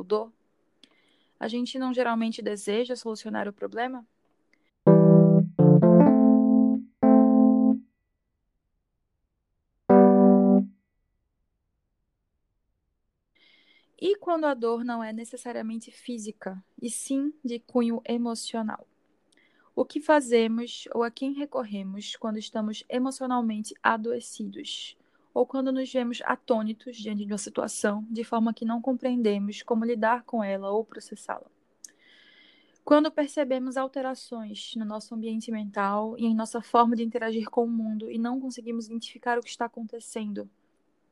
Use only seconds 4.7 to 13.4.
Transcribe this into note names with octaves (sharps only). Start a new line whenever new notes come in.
E3 G3
D3 F3
F3 A3
D4
A3 C4
A3 C4
G3 B3